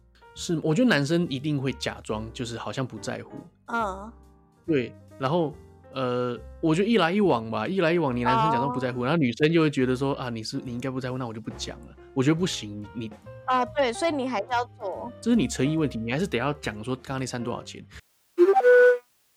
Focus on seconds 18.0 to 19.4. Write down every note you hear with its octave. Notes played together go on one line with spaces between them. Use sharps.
F4
G4
G5
B4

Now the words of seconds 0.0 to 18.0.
是，我觉得男生一定会假装，就是好像不在乎。嗯，对。然后，呃，我觉得一来一往吧，一来一往，你男生假装不在乎，哦、然后女生就会觉得说，啊，你是你应该不在乎，那我就不讲了。我觉得不行，你啊，对，所以你还是要做。这是你诚意问题，你还是得要讲说刚刚那餐多少钱，